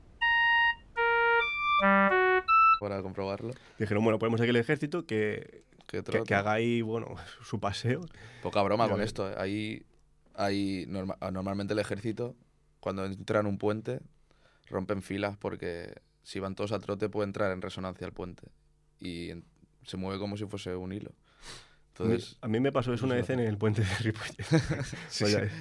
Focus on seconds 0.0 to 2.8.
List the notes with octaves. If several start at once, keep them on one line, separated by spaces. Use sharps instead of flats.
A#5
A#4
D6
G3
F#4
E6